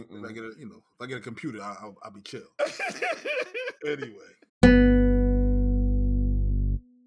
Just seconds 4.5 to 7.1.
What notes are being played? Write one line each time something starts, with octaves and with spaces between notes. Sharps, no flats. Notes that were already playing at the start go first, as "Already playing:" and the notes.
G1 B3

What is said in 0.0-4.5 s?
If I get a, you know, if I get a computer, I'll, I'll, be chill. anyway,